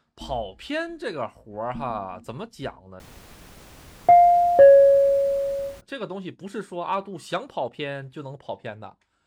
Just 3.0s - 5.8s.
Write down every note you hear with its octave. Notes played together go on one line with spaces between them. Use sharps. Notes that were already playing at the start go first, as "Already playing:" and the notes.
F5
C#5